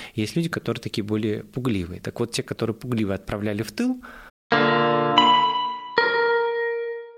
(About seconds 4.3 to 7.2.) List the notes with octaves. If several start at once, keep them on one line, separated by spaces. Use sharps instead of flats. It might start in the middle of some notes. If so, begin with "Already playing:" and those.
A#2 D3 A#3
B5
A#4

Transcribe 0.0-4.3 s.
Есть люди, которые такие более пугливые. Так вот, те, которые пугливые отправляли в тыл,